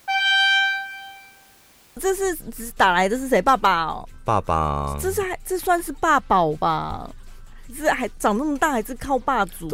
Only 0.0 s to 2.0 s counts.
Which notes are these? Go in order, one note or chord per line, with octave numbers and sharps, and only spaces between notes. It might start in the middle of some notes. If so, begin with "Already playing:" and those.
G5